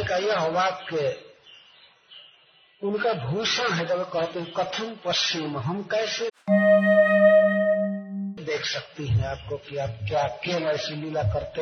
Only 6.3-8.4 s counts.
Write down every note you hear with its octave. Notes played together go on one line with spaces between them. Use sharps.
G3 D#5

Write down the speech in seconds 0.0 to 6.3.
का यह वाक्य, उनका भूषण है जब कहते हैं, कथम पश्चिम, हम कैसे